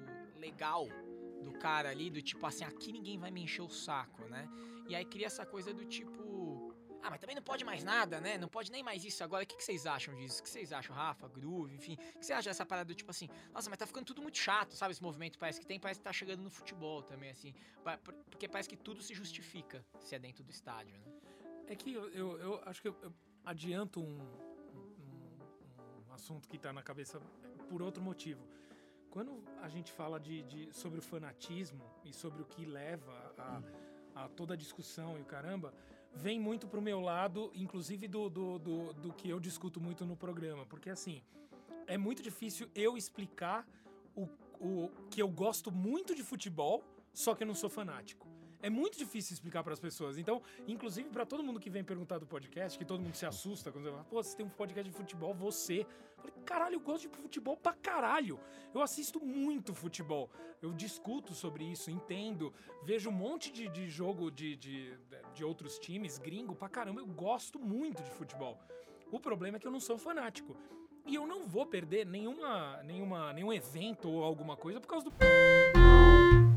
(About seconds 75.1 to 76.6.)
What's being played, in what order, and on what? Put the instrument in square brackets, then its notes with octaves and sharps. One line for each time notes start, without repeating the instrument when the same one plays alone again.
[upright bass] E3 [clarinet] C5
[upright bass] E1 [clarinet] F4
[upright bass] A#2